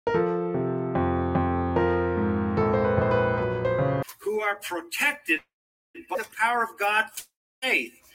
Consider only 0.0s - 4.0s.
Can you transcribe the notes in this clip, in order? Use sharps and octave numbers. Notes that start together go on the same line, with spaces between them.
A#4
F3 A4
C3
F2
F2
F3 A#4
G#2
A#1 A4
C5
B4
A#1 C5
B4
F#3 B4
C5
C#3